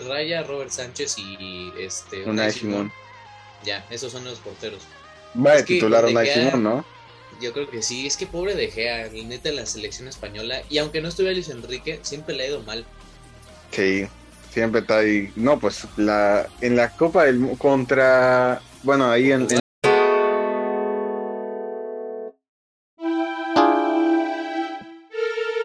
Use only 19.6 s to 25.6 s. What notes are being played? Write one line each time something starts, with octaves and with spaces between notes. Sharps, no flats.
G#3 A3 B3 F#4
E4 G5
D4 F4 G#4
A4 A#4 F6